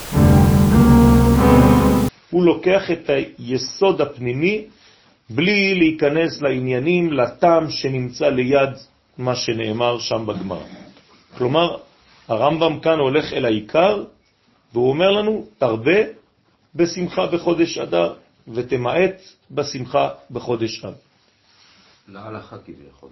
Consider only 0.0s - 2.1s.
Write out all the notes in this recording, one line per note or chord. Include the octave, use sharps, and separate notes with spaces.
F1 D2 D3 G3
C#2 C3 F#3 A#3
D2 B2 G3 G#3 B3 C4